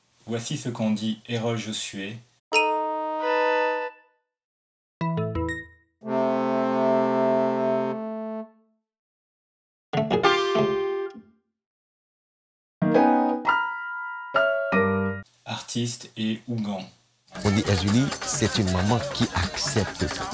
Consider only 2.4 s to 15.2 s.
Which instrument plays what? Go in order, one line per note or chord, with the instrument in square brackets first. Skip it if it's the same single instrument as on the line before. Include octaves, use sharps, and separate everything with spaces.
[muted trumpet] D#4 [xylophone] A4 A#5 D#7
[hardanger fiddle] B4 A5
[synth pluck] E3
A2
E2
A#6
[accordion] C3 [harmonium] A3
[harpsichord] D3 A3
B1 A#2 G#4
[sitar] F4 G4
[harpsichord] C#2 A3
[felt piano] D#3 A#3
B3 C#4 D#4 B4 G5 G#5
A#5 B5 F6
C#5 E5 F6
G2 A#4 D6 A#6 D#7